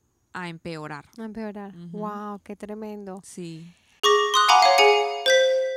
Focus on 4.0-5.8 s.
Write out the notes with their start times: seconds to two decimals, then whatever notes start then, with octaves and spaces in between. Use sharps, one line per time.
4.03 G#4 C#6 D6 A#6
4.34 C6 D#6 F#6
4.48 F5 F#5 G#5 A#5 B5 D6
4.62 C#5 F5
4.78 G#4 F5 G#5 C#7
5.26 C5 G6 B6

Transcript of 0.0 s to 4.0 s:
a, empeorar. A empeorar. Wow, qué tremendo. Sí.